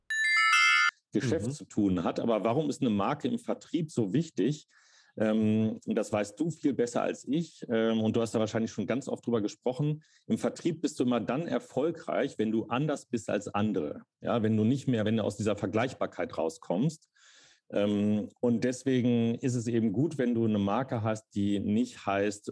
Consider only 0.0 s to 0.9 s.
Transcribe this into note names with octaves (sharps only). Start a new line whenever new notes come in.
A6
C7
E6 C#7
D#6 F6 F#6 C7 E7 G7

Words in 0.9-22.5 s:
Geschäft mhm. zu tun hat. Aber warum ist eine Marke im Vertrieb so wichtig? Ähm, das weißt du viel besser als ich. Ähm, und du hast da wahrscheinlich schon ganz oft drüber gesprochen. Im Vertrieb bist du immer dann erfolgreich, wenn du anders bist als andere. Ja, wenn du nicht mehr, wenn du aus dieser Vergleichbarkeit rauskommst. Ähm, und deswegen ist es eben gut, wenn du eine Marke hast, die nicht heißt